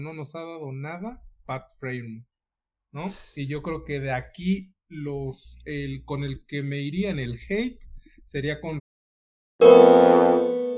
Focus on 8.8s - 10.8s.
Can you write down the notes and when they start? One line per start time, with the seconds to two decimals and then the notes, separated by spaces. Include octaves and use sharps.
9.61 F2 A3 B3 A#4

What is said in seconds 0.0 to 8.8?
no nos ha dado nada, Pat Frame. ¿No? Y yo creo que de aquí los el con el que me iría en el hate sería con